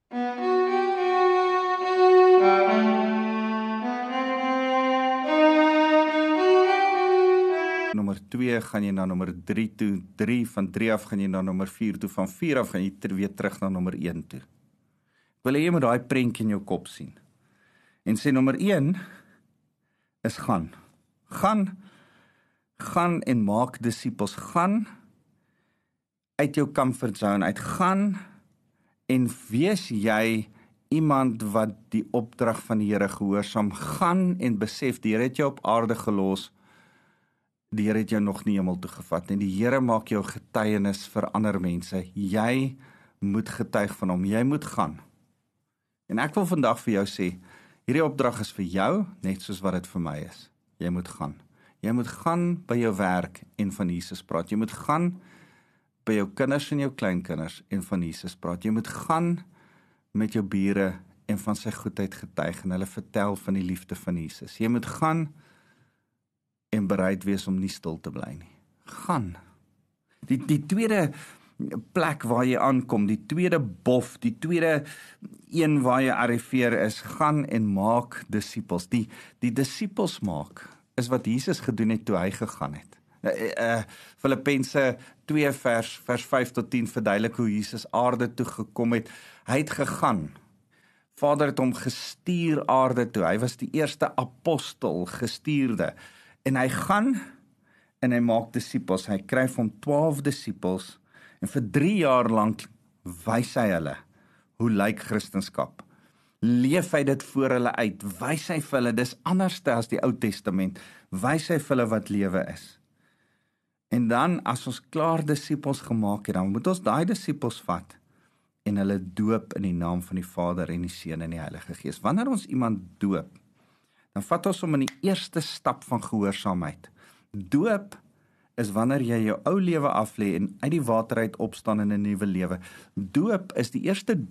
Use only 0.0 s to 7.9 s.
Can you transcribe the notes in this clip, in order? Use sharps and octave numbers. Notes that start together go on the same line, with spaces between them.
B3
F#4
G4
F#4
F#4
G3
A3
A3
B3
C4
C4
D#4
D#4
F#4
G4
F#4
E4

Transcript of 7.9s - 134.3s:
nommer 2 gaan jy na nommer 3 toe, 3 van 3 af gaan jy na nommer 4 toe, van 4 af gaan jy ter weer terug na nommer 1 toe. Ek wil hê jy moet daai prentjie in jou kop sien. En sê nommer 1 is gaan. Gaan gaan en maak disippels gaan uit jou comfort zone uit gaan en wees jy iemand wat die opdrag van die Here gehoorsaam gaan en besef die Here het jou op aarde gelos. Die Here het jou nog nie hemel toe gevat nie. Die Here maak jou getuienis vir ander mense. Jy moet getuig van hom. Jy moet gaan. En ek wil vandag vir jou sê, hierdie opdrag is vir jou net soos wat dit vir my is. Jy moet gaan. Jy moet gaan by jou werk en van Jesus praat. Jy moet gaan by jou kinders en jou kleinkinders en van Jesus praat. Jy moet gaan met jou bure en van sy goedheid getuig en hulle vertel van die liefde van Jesus. Jy moet gaan en bereid wees om nie stil te bly nie. Gaan. Die die tweede plek waar jy aankom, die tweede bof, die tweede een waar jy arriveer is, gaan en maak disippels. Die die disippels maak is wat Jesus gedoen het toe hy gegaan het. Uh, uh Filippense 2 vers vers 5 tot 10 verduidelik hoe Jesus aarde toe gekom het. Hy het gegaan. Vader het hom gestuur aarde toe. Hy was die eerste apostel, gestuurde. En hy gaan en hy maak disippels. Hy kry van 12 disippels en vir 3 jaar lank wys hy hulle hoe lyk Christendom. Leef hy dit voor hulle uit. Wys hy vir hulle dis anders as die Ou Testament. Wys hy vir hulle wat lewe is. En dan as ons klaar disippels gemaak het, dan moet ons daai disippels vat en hulle doop in die naam van die Vader en die Seun en die Heilige Gees. Wanneer ons iemand doop, dan vat ons hom in die eerste stap van gehoorsaamheid. Doop is wanneer jy jou ou lewe aflê en uit die water uit opstaan in 'n nuwe lewe. Doop is die eerste